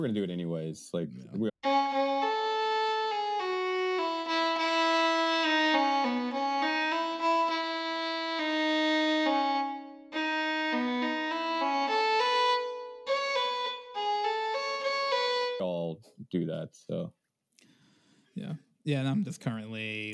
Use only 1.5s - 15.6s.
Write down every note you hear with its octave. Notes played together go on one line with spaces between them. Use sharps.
C#4
C#4
A4
G#4
F#4
E4
E4
E4
D#4
C#4
B3
C#4
D#4
E4
E4
E4
D#4
C#4
D#4
B3
D#4
E4
C#4
A4
B4
C#5
B4
G#4
A4
C#5
C#5
B4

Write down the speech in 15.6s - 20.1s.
all do that. So Yeah. Yeah, and I'm just currently